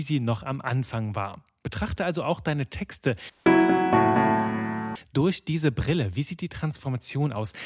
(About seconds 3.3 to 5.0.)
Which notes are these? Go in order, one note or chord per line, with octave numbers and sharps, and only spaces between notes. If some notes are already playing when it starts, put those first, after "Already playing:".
F#3 E4
F#3
A2 F#4
A2